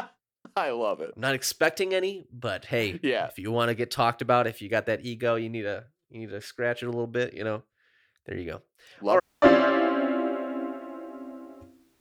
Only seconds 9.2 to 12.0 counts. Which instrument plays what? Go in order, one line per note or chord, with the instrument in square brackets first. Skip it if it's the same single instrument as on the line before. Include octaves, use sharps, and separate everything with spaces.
[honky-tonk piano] C4 C#4 E4 F4 G4 D5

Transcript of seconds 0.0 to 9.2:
I love it. I'm not expecting any, but hey, Yeah. if you want to get talked about, if you got that ego, you need to you need to scratch it a little bit, you know. There you go. Love All it.